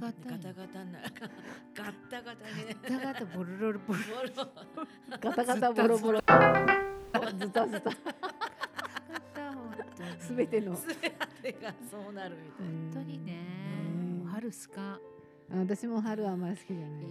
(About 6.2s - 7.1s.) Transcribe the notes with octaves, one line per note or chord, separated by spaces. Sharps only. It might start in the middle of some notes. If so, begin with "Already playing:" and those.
E2 C3 E3 G3 A4
G#4
G4
G4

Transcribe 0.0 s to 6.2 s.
なってガタガガタガタになる。ガッタガタ。ガタガタボロロロボロ。ボロガタガタボロボロ。